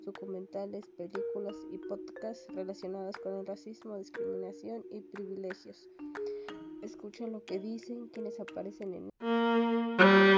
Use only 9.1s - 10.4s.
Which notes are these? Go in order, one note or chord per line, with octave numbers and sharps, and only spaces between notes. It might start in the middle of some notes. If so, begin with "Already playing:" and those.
A#3
G3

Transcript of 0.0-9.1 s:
documentales, películas y podcasts relacionados con el racismo, discriminación y privilegios. Escucha lo que dicen, quienes aparecen en